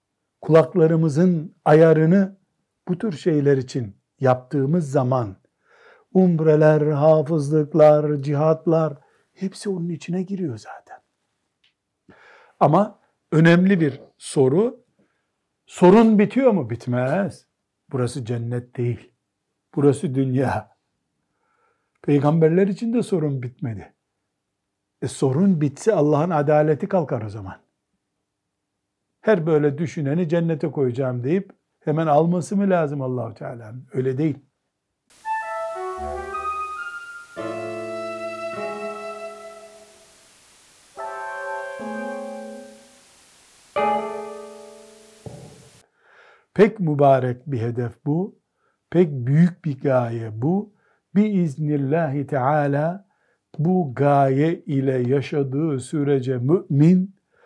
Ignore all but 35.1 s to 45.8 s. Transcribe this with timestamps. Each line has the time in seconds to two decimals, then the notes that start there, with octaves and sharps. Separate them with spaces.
35.25 A5
35.43 E5
35.74 F#4
35.98 D2
36.15 G4
36.33 D#6
36.77 F6
37.36 A2 F4 D5 E5
38.53 G#3 F#4
40.97 G4 C5 C#5 E5 G5 A5
41.79 A3 B3 G#4
43.76 A3 G#4 D5